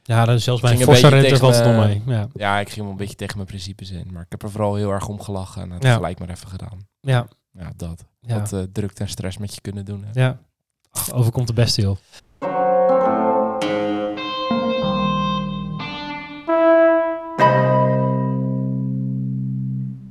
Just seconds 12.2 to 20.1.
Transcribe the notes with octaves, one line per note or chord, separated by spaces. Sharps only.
F#3 F#4 C5 C#5
C4 C#5
A2 A4 C5
G#2
C5
A#3
A#1 D#3 G3
D4
E4
C2 C5 D#5 B5